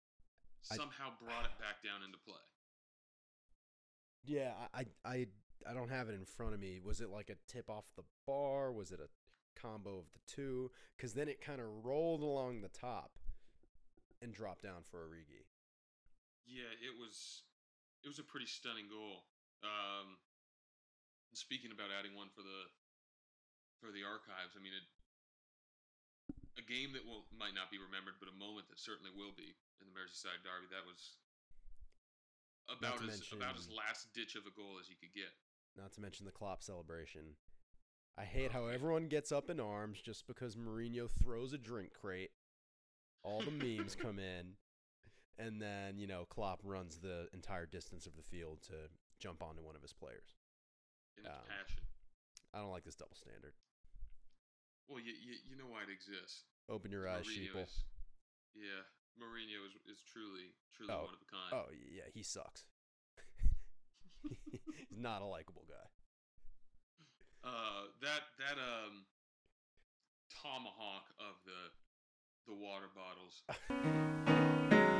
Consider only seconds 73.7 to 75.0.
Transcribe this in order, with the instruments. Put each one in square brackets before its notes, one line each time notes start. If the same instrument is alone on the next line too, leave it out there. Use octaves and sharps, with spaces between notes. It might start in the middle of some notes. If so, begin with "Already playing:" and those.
Already playing: [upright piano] B3 C#4
[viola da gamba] D#3
[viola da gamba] D#3 [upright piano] B3 C#4
[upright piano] F#3 G#3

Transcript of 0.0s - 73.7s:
I- Somehow brought it back down into play. yeah, I I I, I don't have it in front of me. Was it like a tip off the bar? Was it a combo of the two? Because then it kind of rolled along the top and dropped down for Origi. Yeah, it was it was a pretty stunning goal. Um, speaking about adding one for the for the archives, I mean, it, a game that will might not be remembered, but a moment that certainly will be in the Merseyside derby. That was about as about as last ditch of a goal as you could get. Not to mention the Klopp celebration. I hate Oh, how everyone gets up in arms just because Mourinho throws a drink crate. All the memes come in, and then you know Klopp runs the entire distance of the field to jump onto one of his players. in Um, passion. I don't like this double standard. Well, you, you you know why it exists. Open your eyes, Mourinho sheeple. is- yeah, Mourinho is is truly truly Oh, one of a kind. Oh yeah, he sucks. He's not a likable guy. Uh, that that um tomahawk of the the water bottles